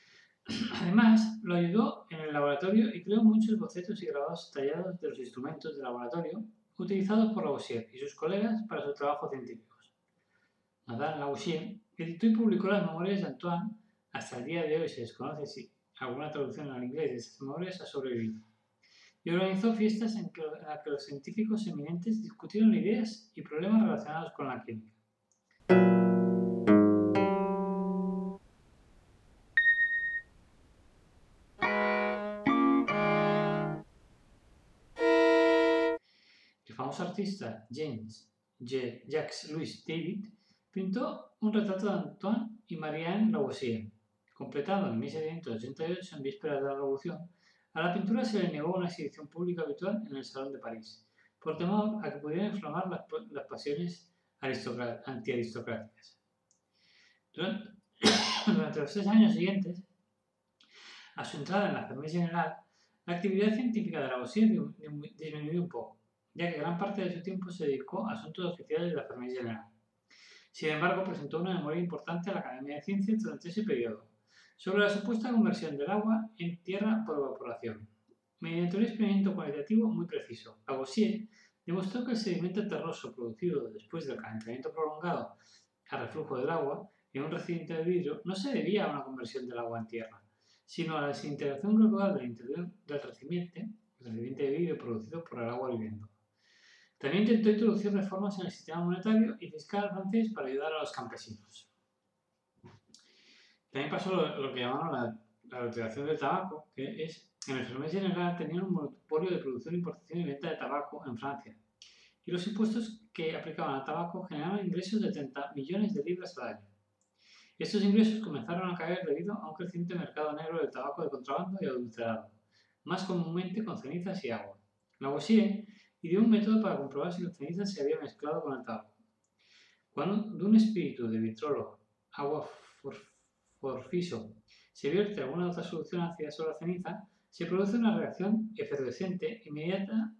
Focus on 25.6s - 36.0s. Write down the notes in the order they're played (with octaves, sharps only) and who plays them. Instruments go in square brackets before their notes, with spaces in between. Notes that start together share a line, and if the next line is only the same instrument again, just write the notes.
[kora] A#2 B4 E5 [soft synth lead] F#3
[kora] G#2
G3
[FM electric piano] A#6
[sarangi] G#3 [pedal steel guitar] F#4 A#4 B4
[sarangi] A#3 [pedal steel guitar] C#4 F4 D6
[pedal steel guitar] D#3 F4 D5 [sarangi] G#3
[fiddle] E4 A#4